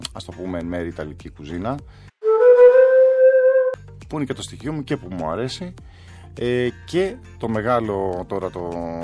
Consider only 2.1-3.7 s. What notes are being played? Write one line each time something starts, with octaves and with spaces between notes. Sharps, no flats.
A4
B4
B4
C5